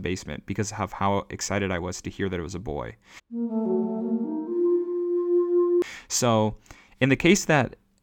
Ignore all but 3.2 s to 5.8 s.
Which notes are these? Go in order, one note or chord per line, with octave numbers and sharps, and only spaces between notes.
A#3
A3
F#3
A3
A#3
D#4
F4
F4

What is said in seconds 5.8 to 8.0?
So, in the case that